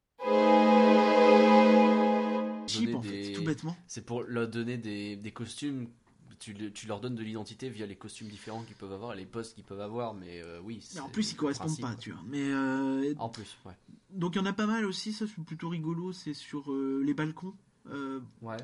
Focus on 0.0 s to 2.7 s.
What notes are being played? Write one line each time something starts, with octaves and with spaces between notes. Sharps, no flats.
A3 D#4 G#4 B4 C5 G#5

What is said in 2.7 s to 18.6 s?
cheap, donner en fait, des... tout bêtement. C'est pour leur donner des, des costumes. Tu, tu leur donnes de l'identité via les costumes différents qu'ils peuvent avoir, les postes qu'ils peuvent avoir, mais euh, oui. Mais en plus, ils correspondent principe, pas, quoi. tu vois. Mais euh, En plus, ouais. donc il y en a pas mal aussi, ça c'est plutôt rigolo, c'est sur euh, les balcons. euh, Ouais.